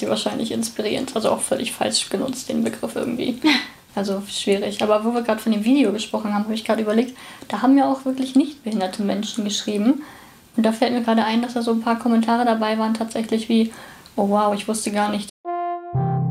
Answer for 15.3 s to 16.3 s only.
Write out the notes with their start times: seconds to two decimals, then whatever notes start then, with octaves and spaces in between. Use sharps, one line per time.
15.45 F4
15.94 C3 E3 G4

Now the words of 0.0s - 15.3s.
sie wahrscheinlich inspirierend. Also auch völlig falsch genutzt, den Begriff irgendwie. Also schwierig. Aber wo wir gerade von dem Video gesprochen haben, habe ich gerade überlegt, da haben ja auch wirklich nicht behinderte Menschen geschrieben. Und da fällt mir gerade ein, dass da so ein paar Kommentare dabei waren, tatsächlich wie, oh wow, ich wusste gar nicht,